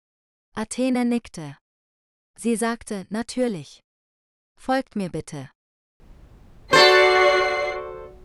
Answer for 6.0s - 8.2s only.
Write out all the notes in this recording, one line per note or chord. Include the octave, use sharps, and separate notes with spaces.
F#4 A4 C5 D5 C7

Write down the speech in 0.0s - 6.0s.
Athene nickte. Sie sagte, natürlich. Folgt mir bitte.